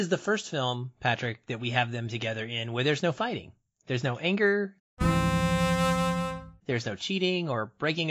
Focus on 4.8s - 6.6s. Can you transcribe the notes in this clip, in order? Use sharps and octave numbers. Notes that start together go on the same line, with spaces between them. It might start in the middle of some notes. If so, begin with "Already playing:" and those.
G#1 C#2 E3 F3 C4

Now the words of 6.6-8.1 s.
there's no cheating or breaking